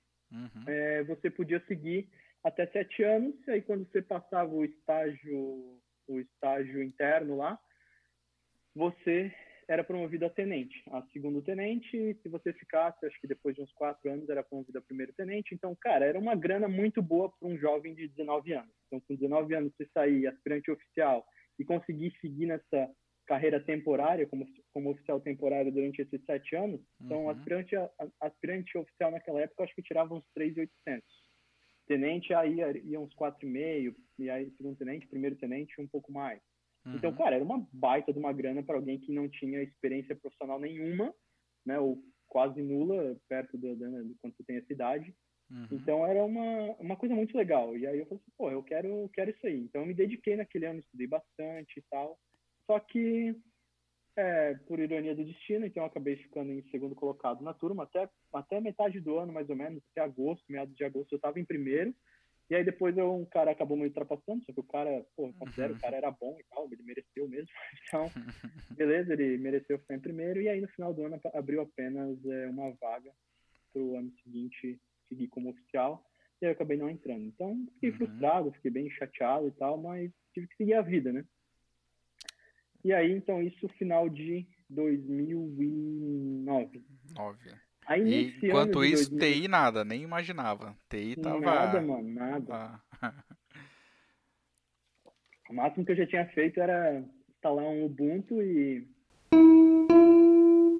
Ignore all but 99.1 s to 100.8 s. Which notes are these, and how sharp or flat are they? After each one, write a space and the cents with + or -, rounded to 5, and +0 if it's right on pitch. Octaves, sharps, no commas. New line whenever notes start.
E4 -35
E4 +40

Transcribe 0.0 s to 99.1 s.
uhum. é, você podia seguir até sete anos, e aí quando você passava o estágio, o estágio interno lá, você era promovido a tenente, a segundo tenente, se você ficasse, acho que depois de uns quatro anos era promovido a primeiro tenente, então, cara, era uma grana muito boa para um jovem de 19 anos. Então, com 19 anos, você sair aspirante oficial e conseguir seguir nessa carreira temporária, como, como oficial temporário durante esses sete anos, então, uhum. aspirante, aspirante oficial naquela época, acho que tirava uns 3.800. Tenente aí ia uns 4,5, e aí segundo tenente, primeiro tenente, um pouco mais. Uhum. Então, cara, era uma baita de uma grana para alguém que não tinha experiência profissional nenhuma, né, ou quase nula, perto do, né, quando você tem essa idade. Uhum. Então, era uma, uma coisa muito legal. E aí eu falei assim, pô, eu quero, quero isso aí. Então, eu me dediquei naquele ano, estudei bastante e tal. Só que, é, por ironia do destino, então eu acabei ficando em segundo colocado na turma, até, até metade do ano, mais ou menos, até agosto, meados de agosto, eu estava em primeiro. E aí depois eu, um cara acabou me ultrapassando, só que o cara, pô, eu considero, o cara era bom e tal, ele mereceu mesmo. Então, beleza, ele mereceu ficar em primeiro. E aí no final do ano abriu apenas é, uma vaga para o ano seguinte seguir como oficial. E aí eu acabei não entrando. Então, fiquei uhum. frustrado, fiquei bem chateado e tal, mas tive que seguir a vida, né? E aí, então, isso final de 2009. 9. Aí, e, enquanto isso, 2000... TI nada, nem imaginava. TI tava. Nada, mano, nada. Ah. o máximo que eu já tinha feito era instalar um Ubuntu e